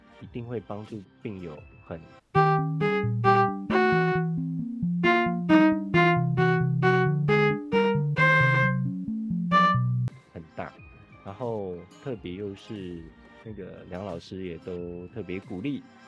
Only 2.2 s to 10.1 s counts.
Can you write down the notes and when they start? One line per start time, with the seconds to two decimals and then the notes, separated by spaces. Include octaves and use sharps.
2.35 D#3 G4
2.59 C#4
2.81 G3 G#4
3.03 A#2
3.25 G3 G4
3.48 D4
3.70 A3 F#4
3.92 E3
4.15 E3
4.38 C4
4.59 A#3
4.82 F3
5.04 A#3 F4
5.26 F3
5.50 G3 D#4
5.72 D4
5.94 E3 F4
6.16 C3
6.38 E3 F#4
6.60 C3
6.83 F3 F#4
7.06 D3
7.28 G#3 G#4
7.50 D4
7.73 G3 A#4
7.95 D3
8.17 D#3 C5
8.40 C3
8.63 F#3
8.85 C#4
9.08 A3
9.30 F3
9.52 F#3 D5
9.74 B2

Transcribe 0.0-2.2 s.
一定会帮助病友很